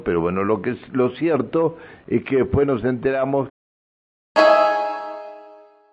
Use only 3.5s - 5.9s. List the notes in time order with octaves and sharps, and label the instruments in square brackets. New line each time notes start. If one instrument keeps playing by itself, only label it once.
[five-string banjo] D#4 G#4 E5 F5 G#5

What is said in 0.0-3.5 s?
pero bueno, lo que es lo cierto es que después nos enteramos